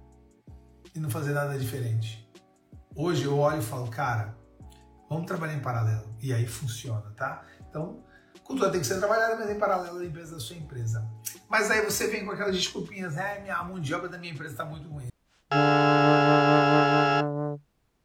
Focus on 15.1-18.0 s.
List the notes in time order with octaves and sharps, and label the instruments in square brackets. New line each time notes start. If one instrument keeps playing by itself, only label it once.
[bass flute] D3 [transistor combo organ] G#4 F5 E6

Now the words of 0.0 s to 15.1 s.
e não fazer nada diferente. Hoje eu olho e falo, cara, vamos trabalhar em paralelo e aí funciona, tá? Então Cultura tem que ser trabalhada, mas em paralelo à empresa da sua empresa. Mas aí você vem com aquelas desculpinhas, né? A mão de obra da minha empresa está muito ruim.